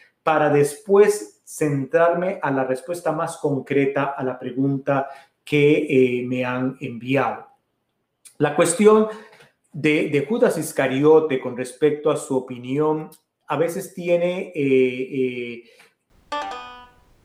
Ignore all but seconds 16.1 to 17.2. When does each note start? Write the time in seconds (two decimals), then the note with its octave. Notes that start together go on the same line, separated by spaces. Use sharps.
16.32 D4
16.42 G3
16.51 B3